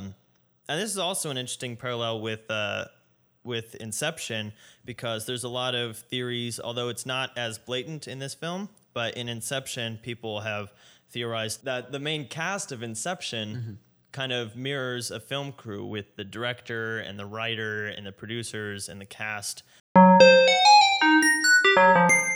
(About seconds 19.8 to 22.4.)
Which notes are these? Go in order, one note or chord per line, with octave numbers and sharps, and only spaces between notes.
F#3
C5
F#5
G#5
G5
D#4
A#6
F#6
G4
F#3
F3
C7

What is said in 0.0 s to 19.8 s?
Um, and this is also an interesting parallel with uh, with Inception because there's a lot of theories, although it's not as blatant in this film. But in Inception, people have theorized that the main cast of Inception kind of mirrors a film crew with the director and the writer and the producers and the cast